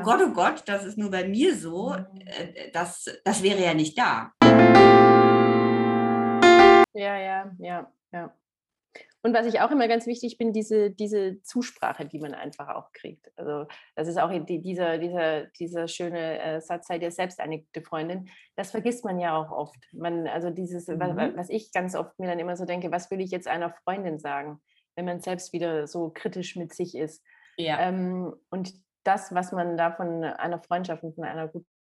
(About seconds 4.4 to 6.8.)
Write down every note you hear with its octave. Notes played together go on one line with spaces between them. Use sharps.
A#2 A3 C4 E4
F4
G4
F4
G4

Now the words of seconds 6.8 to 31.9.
Ja, ja, ja, ja. Und was ich auch immer ganz wichtig bin, diese, diese Zusprache, die man einfach auch kriegt. Also das ist auch die, dieser, dieser, dieser schöne äh, Satz, sei dir selbst eine gute Freundin. Das vergisst man ja auch oft. Man, also dieses, mhm. was, was ich ganz oft mir dann immer so denke, was will ich jetzt einer Freundin sagen, wenn man selbst wieder so kritisch mit sich ist. Ja. Ähm, und das, was man da von einer Freundschaft und von einer guten